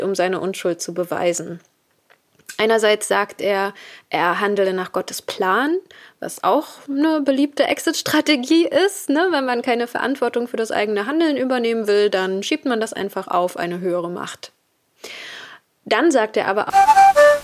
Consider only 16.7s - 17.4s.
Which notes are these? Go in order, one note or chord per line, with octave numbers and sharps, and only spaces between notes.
G5
A5
G5
D5